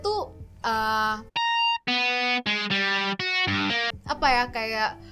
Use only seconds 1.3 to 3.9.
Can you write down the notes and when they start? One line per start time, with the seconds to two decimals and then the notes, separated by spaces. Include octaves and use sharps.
1.37 A#5
1.88 B3
2.47 G#3
2.71 G3
3.20 F#4
3.47 G2
3.69 A#3